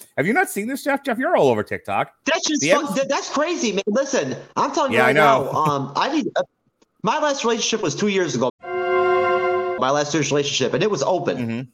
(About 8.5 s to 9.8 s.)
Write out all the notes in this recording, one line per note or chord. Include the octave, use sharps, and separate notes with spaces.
F#4 C5 F5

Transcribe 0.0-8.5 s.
Have you not seen this, Jeff? Jeff, you're all over TikTok. That's just episode- that's crazy, man. Listen, I'm telling you Yeah, I know. now. Um, I need. My last relationship was two years ago.